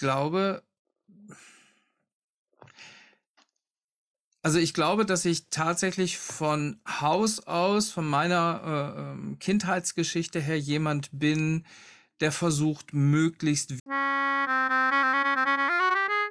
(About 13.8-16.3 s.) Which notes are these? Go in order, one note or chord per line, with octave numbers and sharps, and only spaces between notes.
C#4
C4
C4
C#4
C4
C#4
C#4
C4
C#4
C#4
F4
F#4
F#4
G4
G#4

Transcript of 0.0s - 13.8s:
glaube, Also ich glaube, dass ich tatsächlich von Haus aus, von meiner äh, ähm, Kindheitsgeschichte her jemand bin, der versucht, möglichst